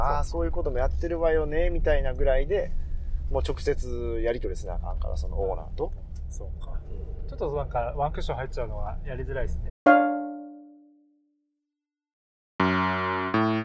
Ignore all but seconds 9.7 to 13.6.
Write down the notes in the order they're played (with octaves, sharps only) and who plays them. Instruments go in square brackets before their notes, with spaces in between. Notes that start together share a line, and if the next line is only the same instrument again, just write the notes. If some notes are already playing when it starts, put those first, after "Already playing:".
[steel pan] D4 C#5 F5
[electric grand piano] F#2
A2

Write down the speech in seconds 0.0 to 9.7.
ああ、そういうこともやってるわよね、みたいなぐらいで、もう直接やり取りせなあかんから、そのオーナーと。ん、そうか。ちょっとなんかワンクッション入っちゃうのはやりづらいですね。